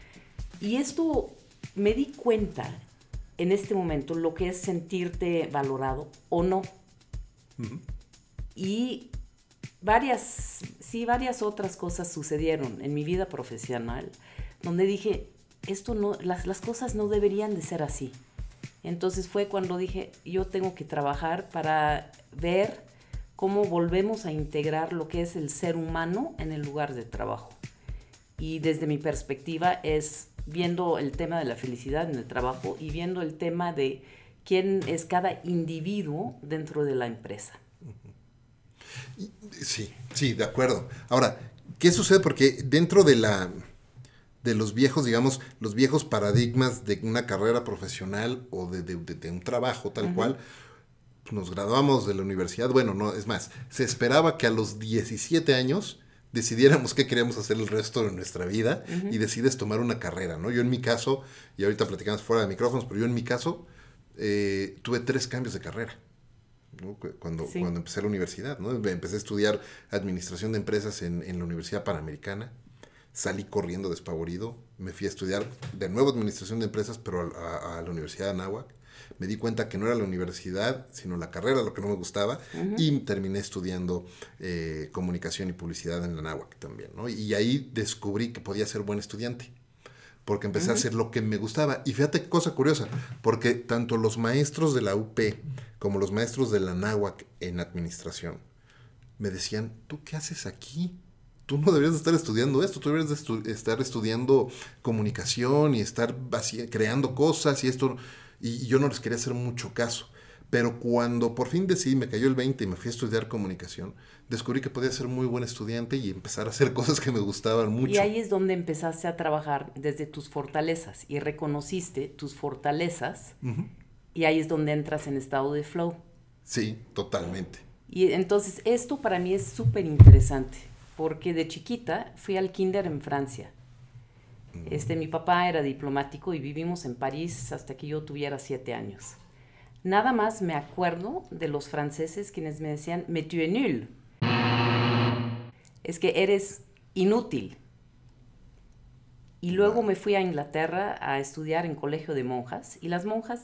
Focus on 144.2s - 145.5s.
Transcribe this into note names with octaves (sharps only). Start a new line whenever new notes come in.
A#2 B3